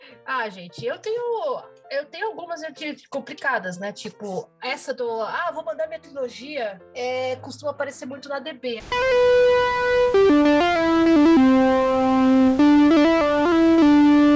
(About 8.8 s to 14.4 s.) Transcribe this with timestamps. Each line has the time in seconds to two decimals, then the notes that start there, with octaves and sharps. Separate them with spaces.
8.92 B4
9.02 C5
9.11 B4
10.14 G4
10.29 D4
10.45 D4
10.60 F4
10.76 E4
11.06 E4
11.16 D4
11.25 E4
11.37 C4
12.59 D4
12.91 E4
12.97 D4
13.05 E4
13.21 D4
13.45 F4
13.52 E4
13.78 E4
13.82 D4